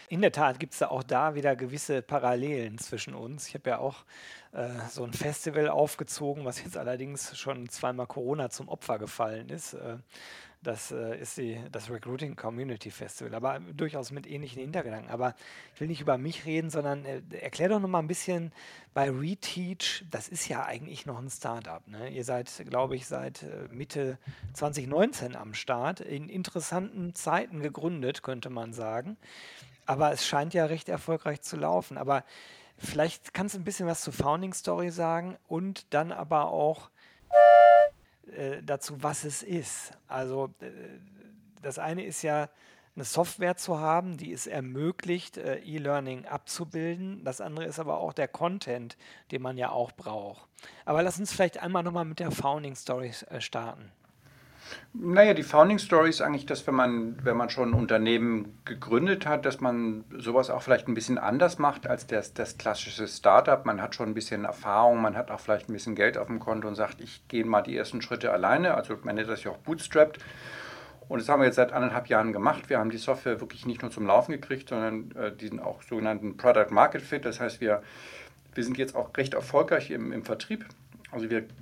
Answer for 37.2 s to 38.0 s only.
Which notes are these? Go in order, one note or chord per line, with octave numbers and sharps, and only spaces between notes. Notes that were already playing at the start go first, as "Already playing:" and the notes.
D5 F5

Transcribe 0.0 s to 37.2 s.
In der Tat gibt es da auch da wieder gewisse Parallelen zwischen uns. Ich habe ja auch so ein Festival aufgezogen, was jetzt allerdings schon zweimal Corona zum Opfer gefallen ist. Äh, Das äh, ist die, das Recruiting Community Festival, aber durchaus mit ähnlichen Hintergedanken. Aber ich will nicht über mich reden, sondern äh, erklär doch noch mal ein bisschen bei Reteach. Das ist ja eigentlich noch ein Startup. Ne? Ihr seid, glaube ich, seit äh, Mitte 2019 am Start. In interessanten Zeiten gegründet, könnte man sagen. Aber es scheint ja recht erfolgreich zu laufen. Aber vielleicht kannst du ein bisschen was zur Founding Story sagen und dann aber auch